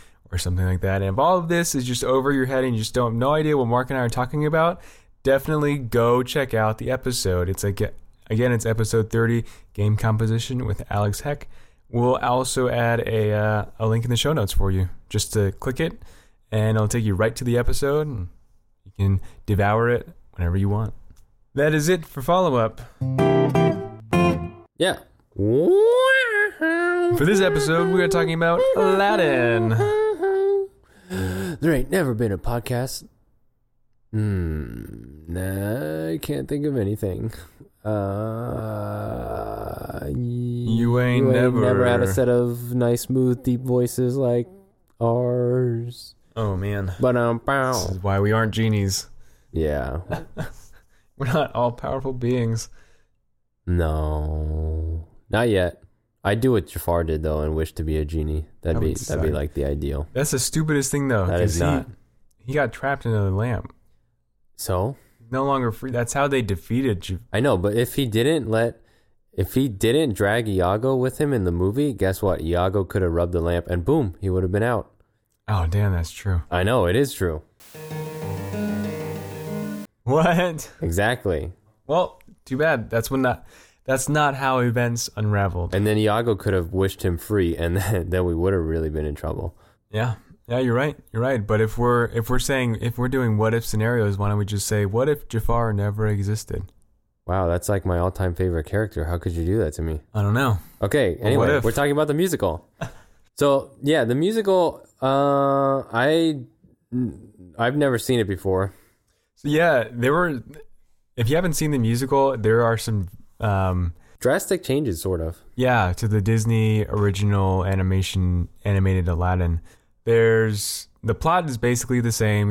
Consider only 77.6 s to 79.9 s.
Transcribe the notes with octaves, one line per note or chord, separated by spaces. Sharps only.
D#3
D#3
D#3
G2
G2
G#3
G2
D#3
G2
G2
D#3
G#3
D4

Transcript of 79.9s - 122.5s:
What? Exactly. Well, too bad. That's when not. That's not how events unraveled. And then Iago could have wished him free, and then, then we would have really been in trouble. Yeah, yeah, you're right. You're right. But if we're if we're saying if we're doing what if scenarios, why don't we just say what if Jafar never existed? Wow, that's like my all-time favorite character. How could you do that to me? I don't know. Okay, anyway, we're talking about the musical. so yeah, the musical. Uh, I I've never seen it before. So yeah, there were. If you haven't seen the musical, there are some. Um, Drastic changes, sort of. yeah, to the Disney original animation animated Aladdin. There's the plot is basically the same.